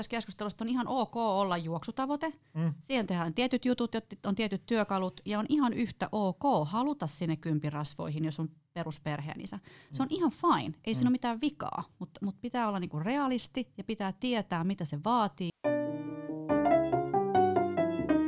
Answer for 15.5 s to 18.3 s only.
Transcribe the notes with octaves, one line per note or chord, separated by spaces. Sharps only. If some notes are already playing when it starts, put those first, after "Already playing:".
B2 D4 D5
D#3
D#3
D#3
C#2 D4 D5
F5
C#3 E4 E5
C#3 F4 F5
G3 G4 G5
G2 F#4 F#5
G2 F4 F5
F3 E4 E5
D2
D#4 D#5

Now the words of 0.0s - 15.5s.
tässä keskustelussa, että on ihan ok olla juoksutavoite. Mm. Siihen tehdään tietyt jutut, on tietyt työkalut ja on ihan yhtä ok haluta sinne kympirasvoihin, jos on perusperheen isä. Se on ihan fine, ei siinä ole mitään vikaa, mutta, mutta pitää olla niinku realisti ja pitää tietää, mitä se vaatii,